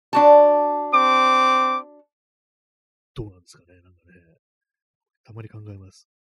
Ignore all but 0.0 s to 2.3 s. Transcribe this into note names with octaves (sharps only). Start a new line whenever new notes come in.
D4 F#4 A5
C4 D6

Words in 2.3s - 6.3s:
どうなんですかね、なんかね、たまに考えます。